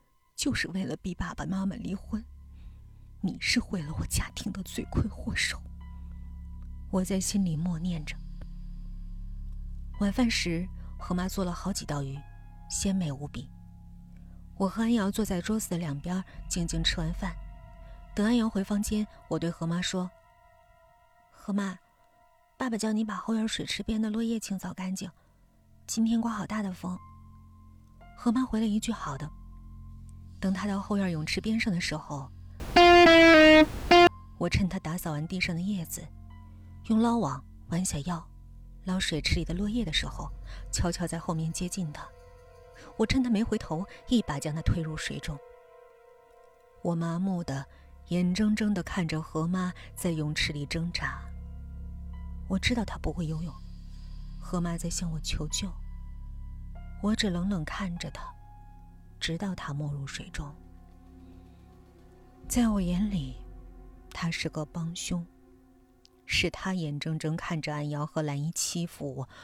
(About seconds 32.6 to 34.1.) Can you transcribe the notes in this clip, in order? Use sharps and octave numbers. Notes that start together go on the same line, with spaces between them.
F4
E4
D#4
F4